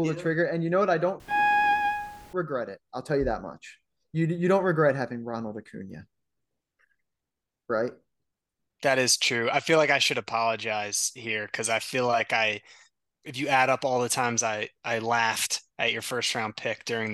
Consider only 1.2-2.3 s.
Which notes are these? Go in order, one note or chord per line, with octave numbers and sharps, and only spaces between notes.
G#5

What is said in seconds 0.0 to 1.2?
the trigger. And you know what? I don't